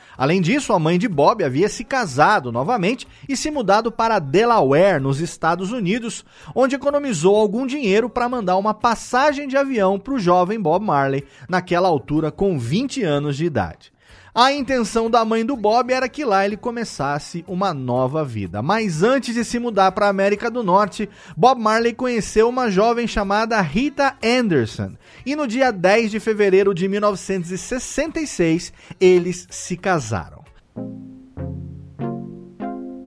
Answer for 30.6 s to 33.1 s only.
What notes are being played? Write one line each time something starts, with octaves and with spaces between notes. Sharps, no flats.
A#2 F3 G#3 C4
F2 C#3 F3
C#3 F#3 A#3 F4
G#3 C4 F4 C5 F5